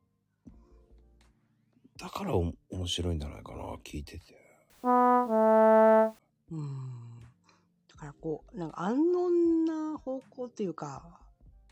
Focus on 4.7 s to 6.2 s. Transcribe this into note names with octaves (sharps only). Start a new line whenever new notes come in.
B3
A3